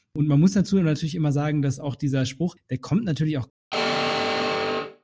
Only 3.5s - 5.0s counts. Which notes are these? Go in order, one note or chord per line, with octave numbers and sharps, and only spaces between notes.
G4 A4 D5 D#5 G5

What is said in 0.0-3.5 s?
Und man muss dazu natürlich immer sagen, dass auch dieser Spruch, der kommt natürlich auch